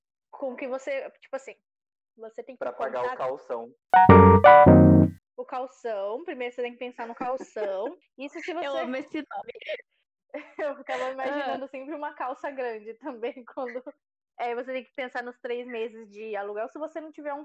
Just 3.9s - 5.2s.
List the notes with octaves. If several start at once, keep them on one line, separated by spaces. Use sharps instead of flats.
F#5 A#5
F#2 G3 A4 A#4 A#5 D6
D5 F#5 B5
F#2 D#3 F#3 A#3 C4 D#4